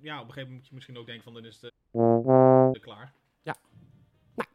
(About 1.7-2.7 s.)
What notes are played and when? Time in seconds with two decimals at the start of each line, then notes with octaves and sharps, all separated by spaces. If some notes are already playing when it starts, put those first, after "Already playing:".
1.95 A#2
2.26 C3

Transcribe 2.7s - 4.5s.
eh, klaar. Nou,